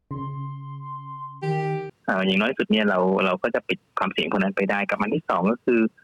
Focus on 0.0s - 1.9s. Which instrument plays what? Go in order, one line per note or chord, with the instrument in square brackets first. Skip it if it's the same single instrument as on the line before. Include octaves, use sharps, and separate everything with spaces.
[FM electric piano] C#3 [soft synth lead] C6
[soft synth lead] D#3 [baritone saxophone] G4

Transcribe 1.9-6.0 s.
อย่างน้อยสุดเนี่ยเราเราก็จะปิดความเสี่ยงพวกนั้นไปได้กับมันที่สองก็คือ